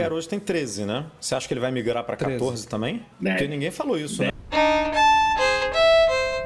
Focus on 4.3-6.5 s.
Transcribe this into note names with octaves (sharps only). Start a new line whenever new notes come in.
D4 D#4
A5
G#4 C5
E5
C5